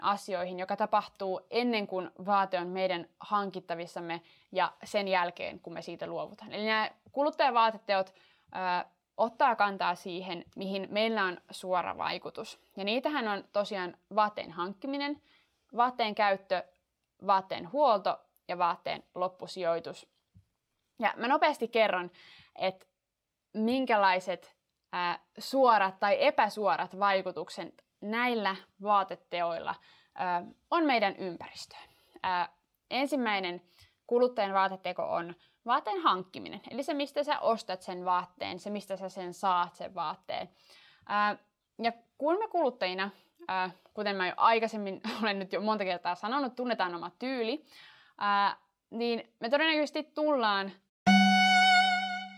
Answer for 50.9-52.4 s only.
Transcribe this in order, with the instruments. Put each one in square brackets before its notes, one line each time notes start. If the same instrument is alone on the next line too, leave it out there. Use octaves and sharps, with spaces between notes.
[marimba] G3 [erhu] F#5